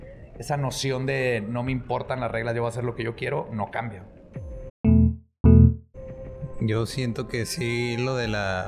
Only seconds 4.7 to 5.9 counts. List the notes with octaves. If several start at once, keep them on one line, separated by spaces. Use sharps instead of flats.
E2 B2 A3
E2 B2 A3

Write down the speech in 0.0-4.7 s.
esa noción de no me importan las reglas, yo voy a hacer lo que yo quiero, no cambia.